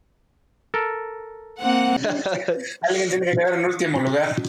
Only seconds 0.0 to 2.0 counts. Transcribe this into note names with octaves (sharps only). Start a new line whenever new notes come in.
A4 A#4
A#3 C4 F#5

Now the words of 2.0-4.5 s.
Alguien tiene que quedar en último lugar.